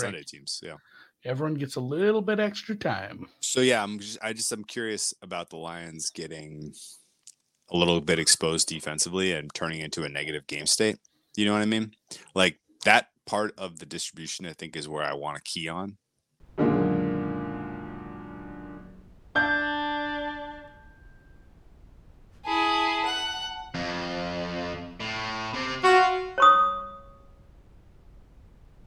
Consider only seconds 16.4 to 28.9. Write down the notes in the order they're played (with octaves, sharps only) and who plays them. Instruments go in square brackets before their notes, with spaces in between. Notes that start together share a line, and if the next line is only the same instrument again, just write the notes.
[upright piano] F#2 A#2 D3 D#3 G#3 A#3
[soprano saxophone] D4 [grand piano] G6
[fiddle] E4 G#4 [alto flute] A5
[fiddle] F#5
[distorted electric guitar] F2
A2
C3 C4
[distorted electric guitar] F4 [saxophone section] F#4
[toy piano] C#5 C#6 D#6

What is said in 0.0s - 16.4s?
Sunday teams. Yeah. Everyone gets a little bit extra time. So yeah, I'm just, I just I'm curious about the Lions getting a little bit exposed defensively and turning into a negative game state. You know what I mean? Like that part of the distribution, I think, is where I want to key on,